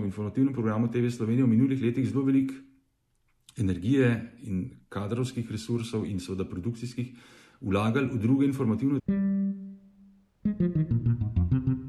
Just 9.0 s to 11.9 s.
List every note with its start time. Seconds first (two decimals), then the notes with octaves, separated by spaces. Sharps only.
9.08 G3
10.45 G#3
10.60 F3
10.75 D#3
10.91 A#2
11.06 A#2
11.21 G#2
11.36 F2
11.51 C3
11.67 C3